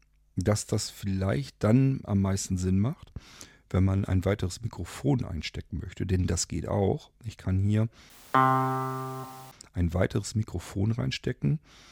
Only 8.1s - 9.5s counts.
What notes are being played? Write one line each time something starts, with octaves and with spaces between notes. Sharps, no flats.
C3